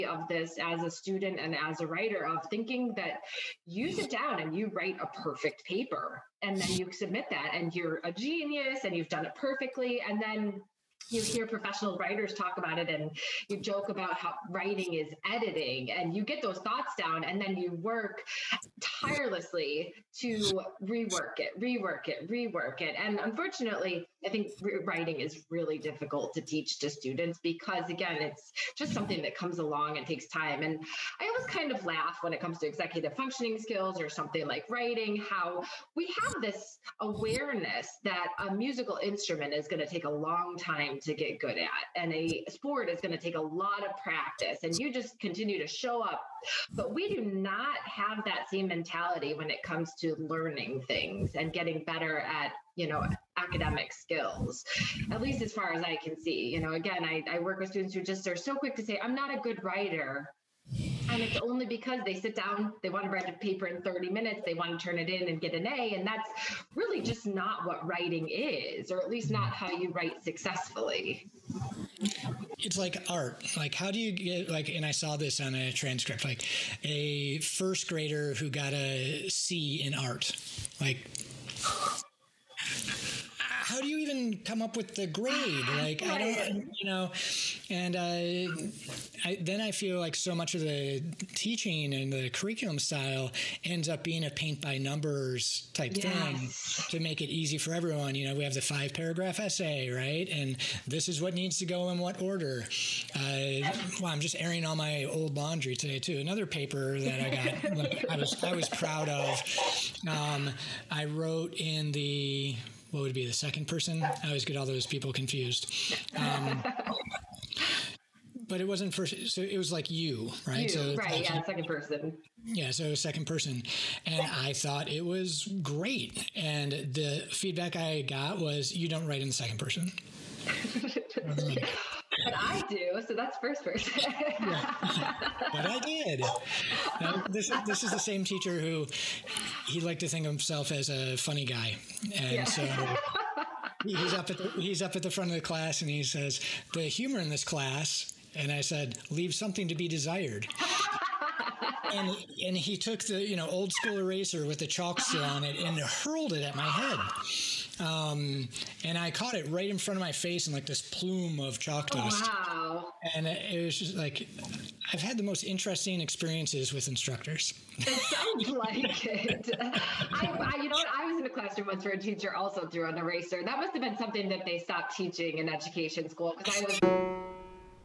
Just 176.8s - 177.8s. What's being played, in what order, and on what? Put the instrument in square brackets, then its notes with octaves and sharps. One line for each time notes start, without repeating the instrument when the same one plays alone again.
[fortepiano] F#3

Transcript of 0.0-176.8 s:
of this as a student and as a writer of thinking that you sit down and you write a perfect paper and then you submit that and you're a genius and you've done it perfectly. And then you hear professional writers talk about it and you joke about how writing is editing and you get those thoughts down and then you work tirelessly to rework it rework it rework it. And unfortunately i think writing is really difficult to teach to students because again it's just something that comes along and takes time. And i always kind of laugh when it comes to executive functioning skills or something like writing how we have this awareness that a musical instrument is going to take a long time to get good at. And a sport is going to take a lot of practice and you just continue to show up. But we do not have that same mentality when it comes to learning things and getting better at, you know, academic skills, at least as far as I can see. You know, again, I, I work with students who just are so quick to say, I'm not a good writer and it's only because they sit down, they want to write a paper in 30 minutes, they want to turn it in and get an A. And that's really just not what writing is, or at least not how you write successfully. It's like art. Like, how do you get, like, and I saw this on a transcript, like a first grader who got a C in art. Like, how do you even come up with the grade? Like I don't, you know, and uh, I, then I feel like so much of the teaching and the curriculum style ends up being a paint by numbers type yes. thing to make it easy for everyone. You know, we have the five paragraph essay, right? And this is what needs to go in what order. Uh, well, I'm just airing all my old laundry today too. Another paper that I got, like, I was I was proud of. Um, I wrote in the what would be the second person? I always get all those people confused. Um, but it wasn't first. So it was like you, right? You, so right, yeah, second person. Yeah, so second person, and I thought it was great. And the feedback I got was, "You don't write in the second person." I do, so that's first person. yeah. But I did. Now, this this is the same teacher who he liked to think of himself as a funny guy, and yeah. so he's up at the, he's up at the front of the class and he says the humor in this class, and I said leave something to be desired and and he took the you know old school eraser with the chalk still on it and hurled it at my head. Um, and I caught it right in front of my face in like this plume of chalk dust. Wow! And it was just like I've had the most interesting experiences with instructors. It sounds like it. I, I, you know what? I was in a classroom once where a teacher also threw an eraser. That must have been something that they stopped teaching in education school because I was